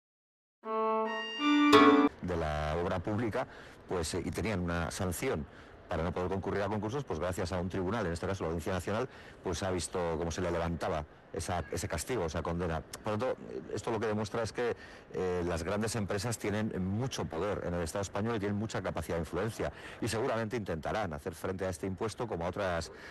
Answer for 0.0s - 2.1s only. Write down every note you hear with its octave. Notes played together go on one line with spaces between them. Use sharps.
A3
A#5
D4 D6
A3 B3 C#4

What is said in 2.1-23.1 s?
la obra pública, pues eh, y tenían una sanción para no poder concurrir a concursos, pues gracias a un tribunal, en este caso la Audiencia Nacional, pues ha visto cómo se le levantaba ese castigo, esa condena. Por lo tanto, esto lo que demuestra es que eh, las grandes empresas tienen mucho poder en el Estado español y tienen mucha capacidad de influencia y seguramente intentarán hacer frente a este impuesto como a otras